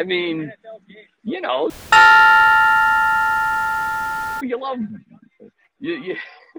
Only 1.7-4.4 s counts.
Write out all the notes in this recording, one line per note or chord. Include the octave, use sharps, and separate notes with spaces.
A5 E6 F6 A6 A#6 F7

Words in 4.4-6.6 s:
you love you you